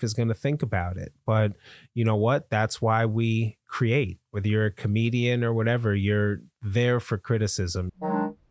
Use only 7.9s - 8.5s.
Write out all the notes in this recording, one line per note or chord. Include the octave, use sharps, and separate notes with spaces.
D#3 F#3 G#3 D4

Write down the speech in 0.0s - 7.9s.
is going to think about it. But you know what? That's why we create. Whether you're a comedian or whatever, you're there for criticism.